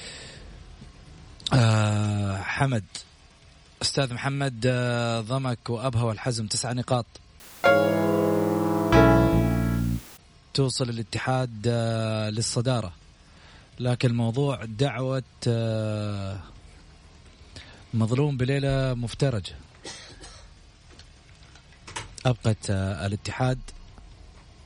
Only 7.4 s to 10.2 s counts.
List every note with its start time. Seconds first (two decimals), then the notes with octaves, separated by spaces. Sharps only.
7.64 G#2 E3 C#5 F5
8.92 B1 A3 C#4 E4
9.33 A#1